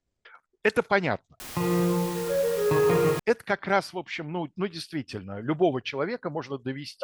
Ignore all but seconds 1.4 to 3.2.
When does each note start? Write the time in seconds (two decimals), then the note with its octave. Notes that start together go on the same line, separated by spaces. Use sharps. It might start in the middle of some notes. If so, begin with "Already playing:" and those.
1.57 F3 A#4
2.13 A#4
2.29 C#5
2.43 A#4
2.57 G#4
2.71 D#3 G#4
2.90 F3 A#4
3.04 D#3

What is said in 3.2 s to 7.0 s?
Это как раз, в общем, ну, ну действительно, любого человека можно довести.